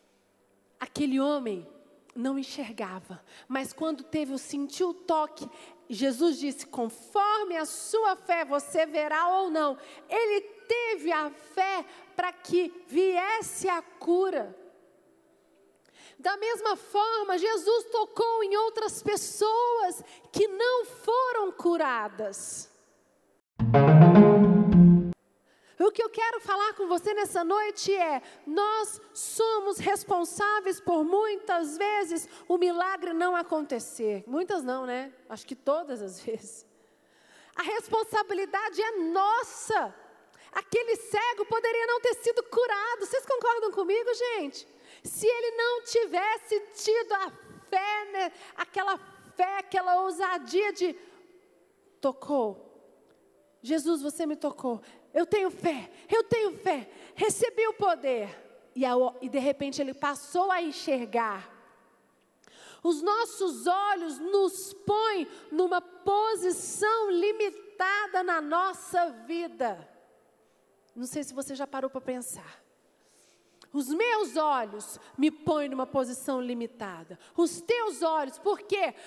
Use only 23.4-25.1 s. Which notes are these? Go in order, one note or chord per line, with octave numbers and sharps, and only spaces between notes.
A#2
C#3
D#3
F3
G#3
F3
F3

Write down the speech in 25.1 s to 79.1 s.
O que eu quero falar com você nessa noite é: nós somos responsáveis por muitas vezes o milagre não acontecer. Muitas não, né? Acho que todas as vezes. A responsabilidade é nossa. Aquele cego poderia não ter sido curado. Vocês concordam comigo, gente? Se ele não tivesse tido a fé, né? aquela fé, aquela ousadia de tocou. Jesus, você me tocou. Eu tenho fé, eu tenho fé. Recebi o poder. E, e de repente ele passou a enxergar. Os nossos olhos nos põem numa posição limitada na nossa vida. Não sei se você já parou para pensar. Os meus olhos me põem numa posição limitada. Os teus olhos, por quê?